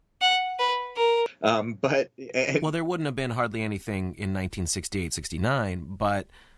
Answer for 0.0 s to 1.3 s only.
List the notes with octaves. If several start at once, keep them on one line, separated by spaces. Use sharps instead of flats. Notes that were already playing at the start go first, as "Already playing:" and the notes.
F#5
B4
A#4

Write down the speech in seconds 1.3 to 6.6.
Um, but and, well, there wouldn't have been hardly anything in 1968, 69, but